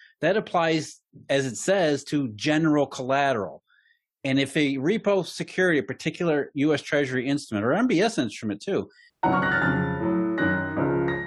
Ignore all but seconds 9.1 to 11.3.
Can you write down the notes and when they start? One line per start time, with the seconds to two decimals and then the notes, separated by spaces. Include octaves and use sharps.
9.23 C#2 C3 D#3 F#3 F#5 A#5
9.32 C#6 F6
9.42 F#6 A#6
9.51 F6 A6
9.62 F2 C#3 F#3 F6 A6
10.00 A2 F#3
10.38 F#2 D#3 F#3 F#6 A#6
10.77 C#2 C#3 F3
11.08 A#6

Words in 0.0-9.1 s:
that applies, as it says, to general collateral. And if a repo security, a particular U.S. Treasury instrument or MBS instrument too,